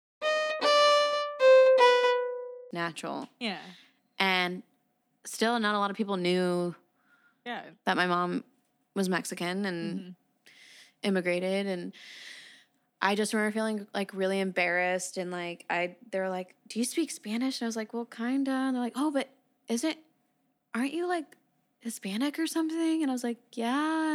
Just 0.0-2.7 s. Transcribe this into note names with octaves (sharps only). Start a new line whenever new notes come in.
D#5
D5
C5
B4